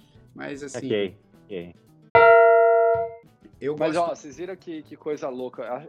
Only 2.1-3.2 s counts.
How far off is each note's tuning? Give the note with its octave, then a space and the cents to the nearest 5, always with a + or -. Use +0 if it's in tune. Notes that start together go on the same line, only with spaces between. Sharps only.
A#4 +0 E5 +40